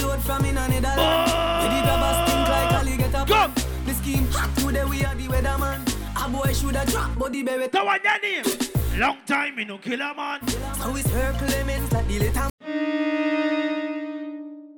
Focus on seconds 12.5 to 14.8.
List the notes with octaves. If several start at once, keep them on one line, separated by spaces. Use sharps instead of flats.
D4 D#4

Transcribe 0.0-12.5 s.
load from in another land. Ready grab a stink like Ali get a Go. The scheme hot today we are the weatherman. A boy shoulda drop, but the baby. That one your name. Long time me no killer man. So it's her Clemens like the little